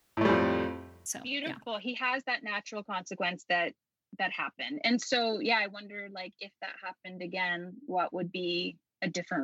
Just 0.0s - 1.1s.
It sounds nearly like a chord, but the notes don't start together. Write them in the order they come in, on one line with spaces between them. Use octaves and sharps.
A2 A3 G3 F2